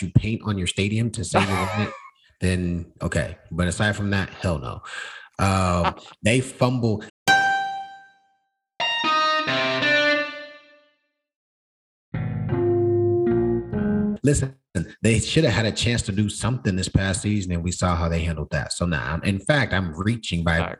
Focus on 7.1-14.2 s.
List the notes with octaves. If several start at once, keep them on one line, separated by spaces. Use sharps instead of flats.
G5
A#5
D#4
C3
D4
G#1 B2
G#2 C3 C4 F4
A#1 A#3
F#1 D#2 G#3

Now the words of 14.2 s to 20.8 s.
Listen, they should have had a chance to do something this past season, and we saw how they handled that. So now, in fact, I'm reaching by Facts.